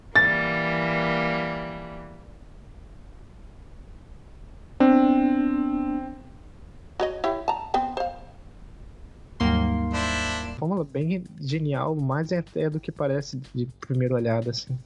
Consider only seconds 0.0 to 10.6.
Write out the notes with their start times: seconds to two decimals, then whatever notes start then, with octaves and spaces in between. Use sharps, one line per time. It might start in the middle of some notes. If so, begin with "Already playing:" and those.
0.16 E3 G3 A#3 A6
4.80 B3 C4 D4
7.00 F#4 C#5 D#5
7.24 E4 G4 C#5
7.48 A5 A#5
7.74 B3 C4 G5
7.97 C5 F5
9.40 D#2 G#2 F#3 G3 A#3 C6
9.94 D4 E4 C5